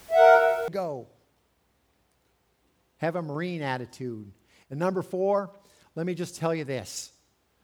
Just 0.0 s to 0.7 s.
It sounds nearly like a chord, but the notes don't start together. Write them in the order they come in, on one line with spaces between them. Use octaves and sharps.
E5 F#5 A#4